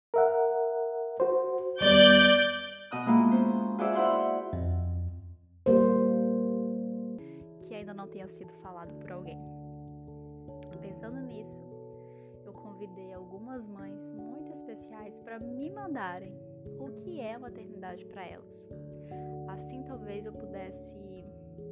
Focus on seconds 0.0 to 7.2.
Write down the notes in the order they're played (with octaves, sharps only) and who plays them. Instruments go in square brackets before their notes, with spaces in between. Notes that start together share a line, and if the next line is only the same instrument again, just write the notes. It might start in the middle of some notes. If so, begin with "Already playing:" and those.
[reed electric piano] A#4 E5 F#5
F#4 C5
[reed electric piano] D#2 G3 B3 [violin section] D5 G6
[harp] B2 D#5 D#6 F#6
G#3 A#3 B3 E4 F4
C#4 C5
F4 F#4 G#4 C5 D5 E5
E4 C5 F#5 C6
[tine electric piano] F2
[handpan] G3 A#3 C5